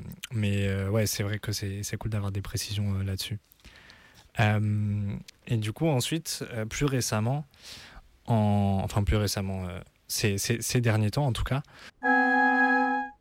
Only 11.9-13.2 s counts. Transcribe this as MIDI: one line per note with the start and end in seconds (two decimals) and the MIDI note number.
12.03 13.05 59
12.03 13.05 60
12.03 13.05 80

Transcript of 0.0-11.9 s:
mais euh, ouais c'est vrai que c'est c'est cool d'avoir des précisions là-dessus. Et du coup ensuite plus récemment en enfin plus récemment ces, ces- ces derniers temps en tout cas